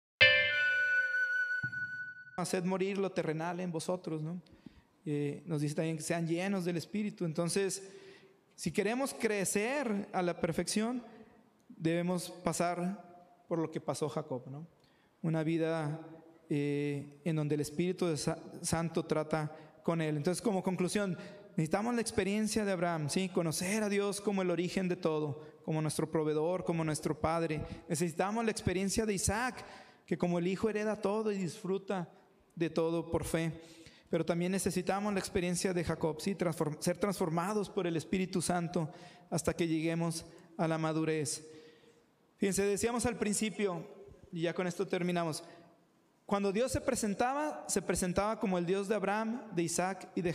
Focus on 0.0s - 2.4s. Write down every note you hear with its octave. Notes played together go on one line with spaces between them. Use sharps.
C5 D5
F#6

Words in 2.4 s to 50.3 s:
Haced morir lo terrenal en vosotros, ¿no? Nos dice también que sean llenos del Espíritu. Entonces, si queremos crecer a la perfección, debemos pasar por lo que pasó Jacob, ¿no? Una vida eh, en donde el Espíritu Santo trata con él. Entonces, como conclusión, necesitamos la experiencia de Abraham, ¿sí? Conocer a Dios como el origen de todo, como nuestro proveedor, como nuestro Padre. Necesitamos la experiencia de Isaac que como el Hijo hereda todo y disfruta de todo por fe. Pero también necesitamos la experiencia de Jacob, ¿sí? ser transformados por el Espíritu Santo hasta que lleguemos a la madurez. Fíjense, decíamos al principio, y ya con esto terminamos, cuando Dios se presentaba, se presentaba como el Dios de Abraham, de Isaac y de